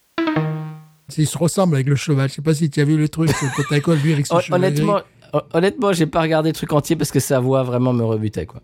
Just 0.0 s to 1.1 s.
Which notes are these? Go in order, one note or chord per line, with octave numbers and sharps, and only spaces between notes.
E4
D#4
D#3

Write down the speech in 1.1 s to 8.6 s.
tu sais, Il se ressemble avec le cheval. Je sais pas si tu as vu le truc sur le côte à côte, lui avec son Honnêtement, gris. hon- honnêtement, j'ai pas regardé le truc entier parce que sa voix vraiment me rebutait quoi.